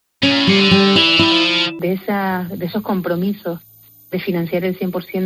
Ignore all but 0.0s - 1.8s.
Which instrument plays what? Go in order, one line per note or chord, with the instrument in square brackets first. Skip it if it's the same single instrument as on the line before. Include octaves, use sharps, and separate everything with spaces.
[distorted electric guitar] C#3 [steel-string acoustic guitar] C#4
[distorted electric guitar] A#2
A2
[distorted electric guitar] A#2 [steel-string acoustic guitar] G3
[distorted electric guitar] D3
[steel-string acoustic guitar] G3
[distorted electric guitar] E3 [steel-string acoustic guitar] E4
[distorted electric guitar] G3 [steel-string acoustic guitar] E4
[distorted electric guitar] F3